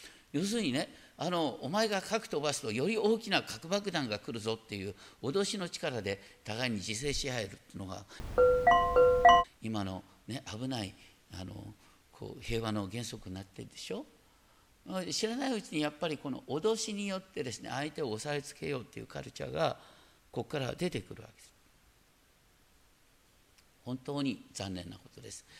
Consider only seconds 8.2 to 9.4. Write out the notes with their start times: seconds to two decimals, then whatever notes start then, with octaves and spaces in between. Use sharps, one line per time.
8.38 B4
8.67 F5 C6
8.96 B4
9.25 F5 C6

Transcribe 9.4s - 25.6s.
今の、ね、危ないあのこう平和の原則になってるでしょ？知らないうちにやっぱりこの脅しによってですね相手を押さえつけようっていうカルチャーがここから出てくるわけです。本当に残念なことです